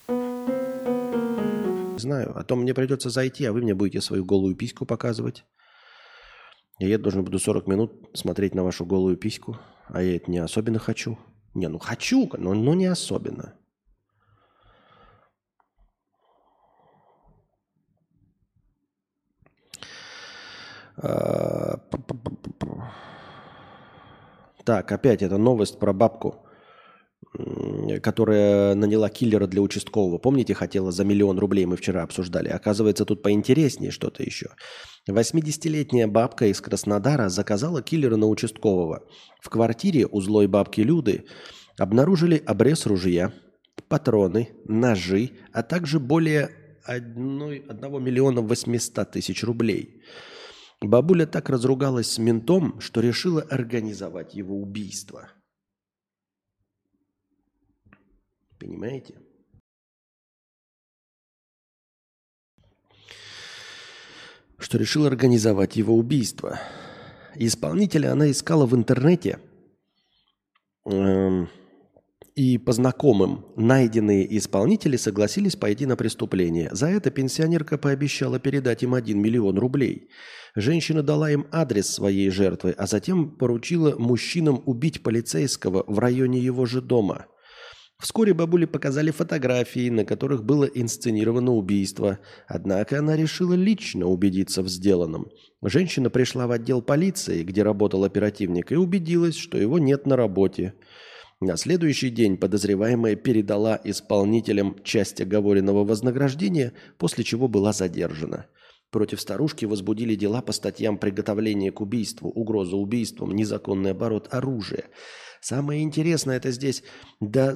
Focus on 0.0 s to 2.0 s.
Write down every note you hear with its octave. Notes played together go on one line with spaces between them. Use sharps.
B3
C4
B3
A#3
G#3
F#3